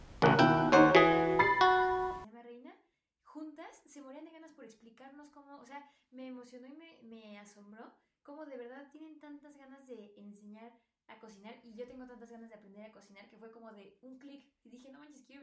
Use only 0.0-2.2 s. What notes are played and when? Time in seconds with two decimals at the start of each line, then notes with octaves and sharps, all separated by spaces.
0.22 A1 D2 C#3 A#4 F#6
0.39 D#2 B2 D#3 E4 G5
0.72 D#2 D#4 C5 C#5 F#5
0.95 E3 F#4 G#4
1.39 B5 A6 C7
1.61 F#4